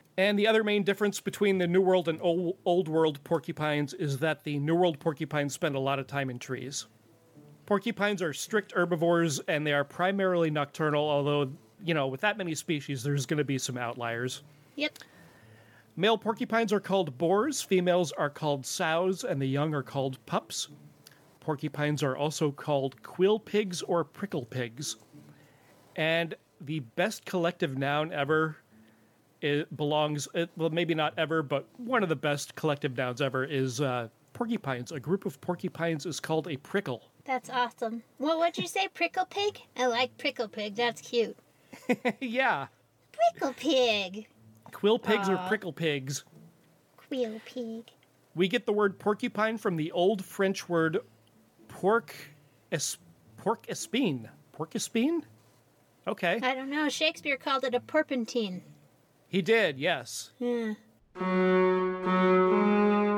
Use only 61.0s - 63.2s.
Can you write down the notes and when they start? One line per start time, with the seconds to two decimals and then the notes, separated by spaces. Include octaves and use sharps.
61.17 F#3
62.04 F#3
62.48 G#3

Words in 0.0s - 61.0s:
And the other main difference between the New World and Old, Old World porcupines is that the New World porcupines spend a lot of time in trees. Porcupines are strict herbivores and they are primarily nocturnal, although, you know, with that many species, there's going to be some outliers. Yep. Male porcupines are called boars, females are called sows, and the young are called pups. Porcupines are also called quill pigs or prickle pigs. And the best collective noun ever it belongs it, well maybe not ever but one of the best collective nouns ever is uh, porcupines a group of porcupines is called a prickle That's awesome. Well, what'd you say? Prickle pig? I like prickle pig. That's cute. yeah Prickle pig. Quill pigs or prickle pigs Quill pig. we get the word porcupine from the old french word porc es, porc espine porc espine okay I don't know. Shakespeare called it a porpentine. he did yes Yeah.